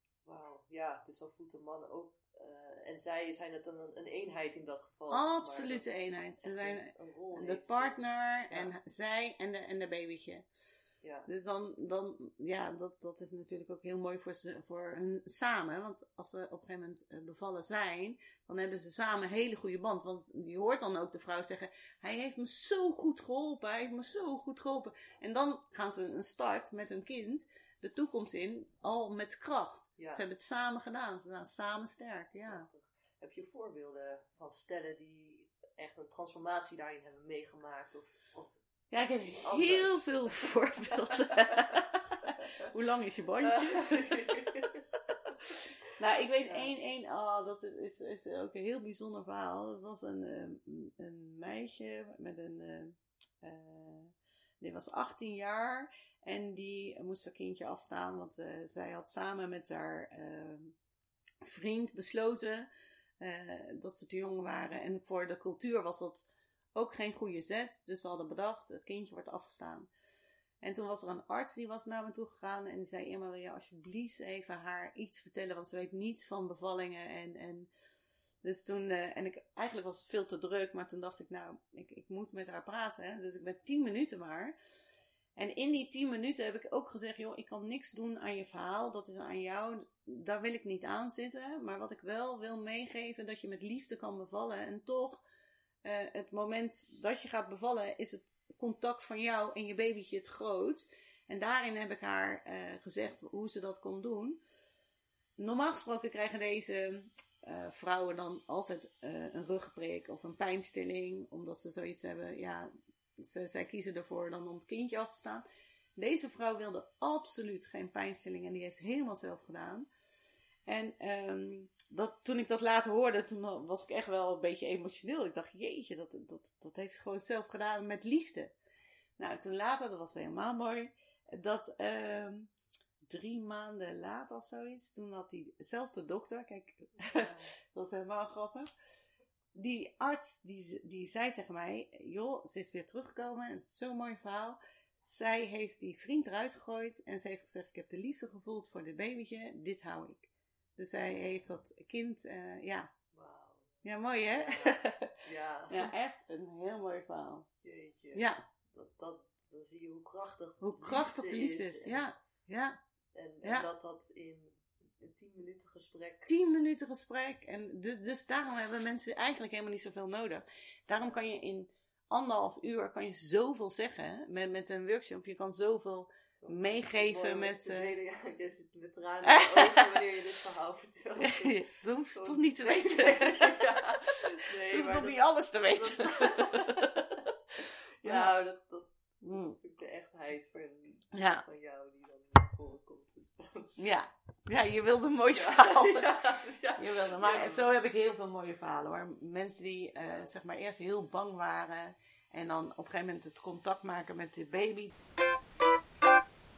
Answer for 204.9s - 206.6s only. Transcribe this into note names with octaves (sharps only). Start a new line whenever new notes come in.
F4 C5 G5
E4 B4 D5
D4 F4 C5 G5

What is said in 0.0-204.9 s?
Wauw, ja, dus dan voelt de man ook. en zij zijn het dan een, een eenheid in dat geval. Absolute eenheid. Ze zijn een, de partner en zij en de, en de babytje. Ja, Dus dan, dan ja, dat, dat is natuurlijk ook heel mooi voor, ze, voor hun samen. Want als ze op een gegeven moment eh, bevallen zijn, dan hebben ze samen een hele goede band. Want je hoort dan ook de vrouw zeggen: Hij heeft me zo goed geholpen, hij heeft me zo goed geholpen. En dan gaan ze een start met hun kind de toekomst in, al met kracht. Ja. Ze hebben het samen gedaan, ze zijn samen sterk, ja. prachtig. Heb je voorbeelden van stellen die echt een transformatie daarin hebben meegemaakt? Of, of Ja, ik heb Iets anders. heel veel voorbeelden. Hoe lang is je bandje? Nou, ik weet Ja. één, één, oh, dat is, is, ook een heel bijzonder verhaal. Dat was een, eh, een meisje met een, eh, die was 18 jaar en die moest haar kindje afstaan, want eh, zij had samen met haar eh, vriend besloten eh, dat ze te jong waren. En voor de cultuur was dat ook geen goede zet, dus ze hadden bedacht, het kindje wordt afgestaan. En toen was er een arts die was naar me toe gegaan en die zei: Irma, wil je alsjeblieft even haar iets vertellen? Want ze weet niets van bevallingen. En, en dus toen, eh, en ik, eigenlijk was het veel te druk, maar toen dacht ik: Nou, ik, ik moet met haar praten. Dus ik ben tien minuten maar. En in die tien minuten heb ik ook gezegd: Joh, ik kan niks doen aan je verhaal, dat is aan jou. Daar wil ik niet aan zitten. Maar wat ik wel wil meegeven, dat je met liefde kan bevallen. En toch, eh, het moment dat je gaat bevallen, is het contact van jou en je babytje het groot. En daarin heb ik haar eh, gezegd hoe ze dat kon doen. Normaal gesproken krijgen deze eh, vrouwen dan altijd een rugprik of een pijnstilling, omdat ze zoiets hebben. Ja, ze, zij kiezen ervoor dan om het kindje af te staan. Deze vrouw wilde absoluut geen pijnstilling en die heeft helemaal zelf gedaan. En ehm, dat, toen ik dat later hoorde, toen was ik echt wel een beetje emotioneel. Ik dacht, jeetje, dat, dat, dat heeft ze gewoon zelf gedaan met liefde. Nou, toen later, dat was helemaal mooi, dat ehm, drie maanden later of zoiets, toen had diezelfde dokter, kijk, dat is helemaal grappig. Die arts, die, die zei tegen mij, joh, ze is weer teruggekomen, en zo'n mooi verhaal. Zij heeft die vriend eruit gegooid en ze heeft gezegd, ik heb de liefde gevoeld voor dit babytje, dit hou ik. Dus zij heeft dat kind, eh, ja. Wauw. Ja, mooi hè? Ja. ja, echt een heel mooi verhaal. Jeetje. Ja, Dat, dat, dan zie je hoe krachtig hoe krachtig de liefde is. En, Ja, ja. En, en Ja. dat dat in een tien minuten gesprek. Tien minuten gesprek. En dus, dus daarom hebben mensen eigenlijk helemaal niet zoveel nodig. Daarom kan je in anderhalf uur kan je zoveel zeggen met, met een workshop. Je kan zoveel meegeven met, delen. Ja, je zit met tranen je ogen wanneer je dit verhaal vertelt. dat hoeft ze toch niet te weten. ja, nee, hoeft maar toch niet alles te weten. ja, dat, dat, dat Mm. is natuurlijk de echtheid van, Ja. van jou die dan naar voren komt. Ja. ja, je wilde een mooi verhaal. Je wilde, maar zo heb ik heel veel mooie verhalen hoor. Mensen die eh, zeg maar eerst heel bang waren en dan op een gegeven moment het contact maken met de baby.